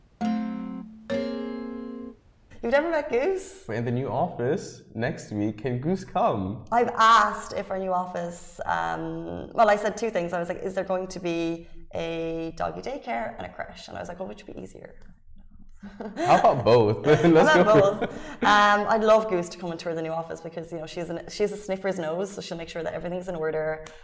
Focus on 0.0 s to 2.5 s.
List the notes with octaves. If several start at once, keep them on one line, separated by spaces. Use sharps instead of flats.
F#3 A3 C4
A#3 C4 G#4 C#5